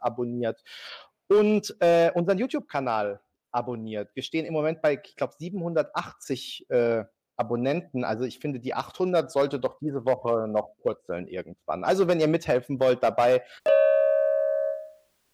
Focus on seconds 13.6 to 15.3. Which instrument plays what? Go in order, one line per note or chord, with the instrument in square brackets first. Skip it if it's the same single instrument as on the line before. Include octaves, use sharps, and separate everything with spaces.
[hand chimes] C#5 D#5